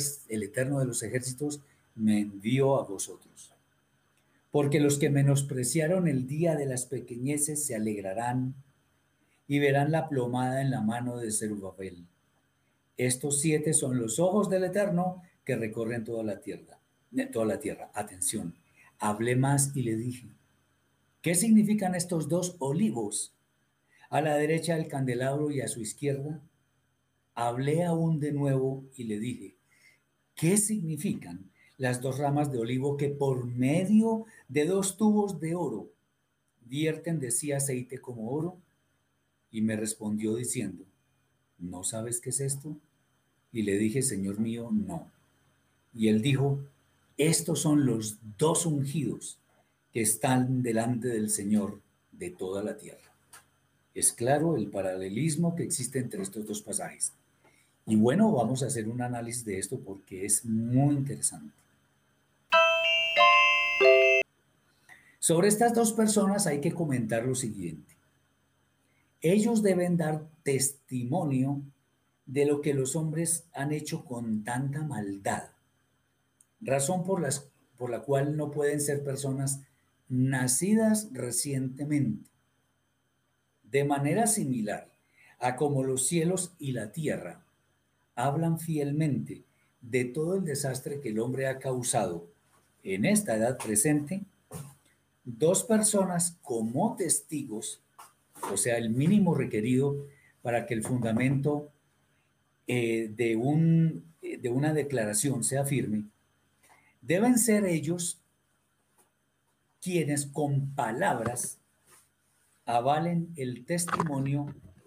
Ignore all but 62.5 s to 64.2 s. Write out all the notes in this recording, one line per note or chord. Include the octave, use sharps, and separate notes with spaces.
E5 B5 E6 G6 E7 G7
D7 F7
D5 F5 C6 C7 E7
E7 G7
G4 C5 E5
E7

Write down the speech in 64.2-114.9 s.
Sobre estas dos personas hay que comentar lo siguiente. Ellos deben dar testimonio de lo que los hombres han hecho con tanta maldad, razón por, las, por la cual no pueden ser personas nacidas recientemente. De manera similar a como los cielos y la tierra hablan fielmente de todo el desastre que el hombre ha causado en esta edad presente, dos personas como testigos, o sea, el mínimo requerido para que el fundamento eh, de, un, de una declaración sea firme, deben ser ellos quienes con palabras avalen el testimonio